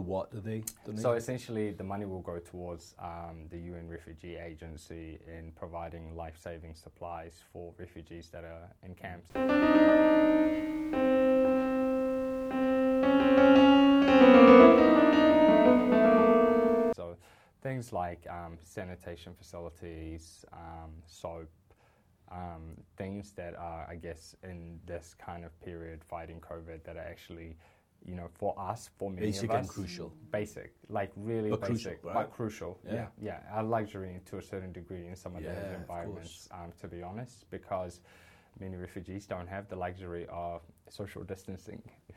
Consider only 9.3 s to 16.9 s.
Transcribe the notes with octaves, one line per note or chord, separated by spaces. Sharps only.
C4
D4
D#4
D#4
D4
C4
C4
C4
C#4
C4
C#4
C#4
C#4
C4
B3
A#3
B3
E4
D#4
D4
D#4
D#4
A3
B3
A3
A#3
A3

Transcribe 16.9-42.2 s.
So things like um, sanitation facilities, um, soap, um, things that are, I guess, in this kind of period fighting COVID that are actually, you know, for us, for many Basic of us, and crucial. Basic, like really But crucial, basic, right? but crucial. Yeah. Yeah, yeah. Our luxury to a certain degree in some of Yeah, those of environments, um, to be honest, because many refugees don't have the luxury of social distancing